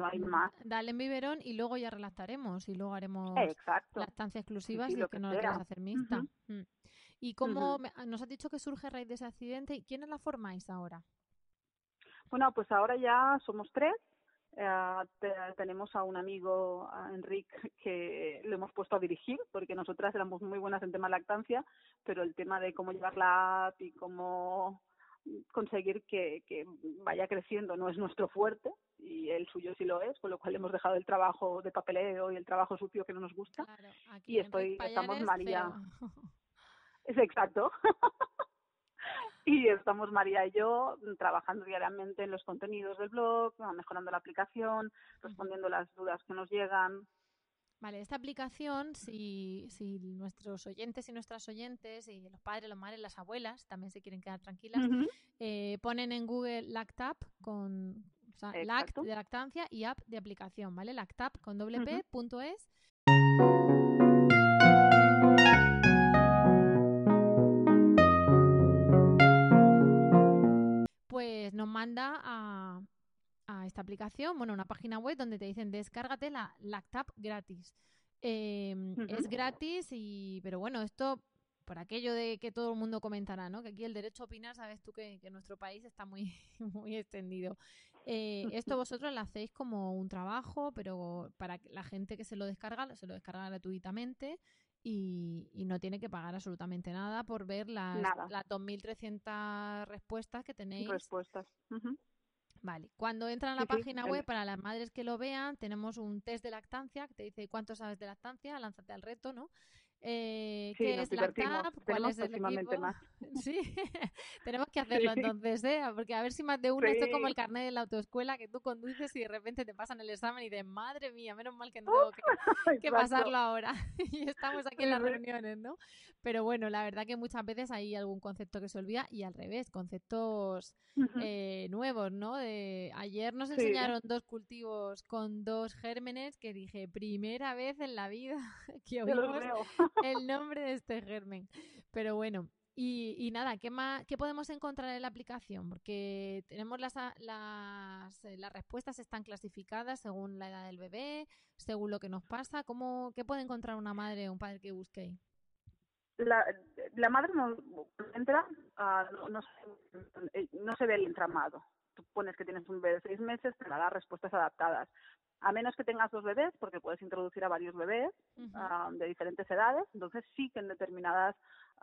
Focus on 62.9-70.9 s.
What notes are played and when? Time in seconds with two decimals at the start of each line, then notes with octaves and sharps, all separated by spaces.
63.07 C#3 A#5
63.39 F#3 B3 F4
63.69 C#3
64.00 F#3 B3 F4
64.30 A#2 F5
64.60 F3 B3 F4 F#5
64.92 A#2 F5
65.22 F3 B3 F4
65.38 A#5
65.46 G#5
65.52 C#2 F#5
65.83 B2 F#3 G#5
66.14 C#2 D#5
66.44 B2 F#3
66.75 B2
67.06 G#3 D#4
67.37 B2
67.67 G#3 D#4
67.97 F2 D#5
68.28 C#3 F#3
68.59 F2
68.89 C#3 F#3
69.20 C#3 F5
69.51 F3 A#3 F4
69.81 C#3
70.12 F3 A#3 F4
70.43 A#2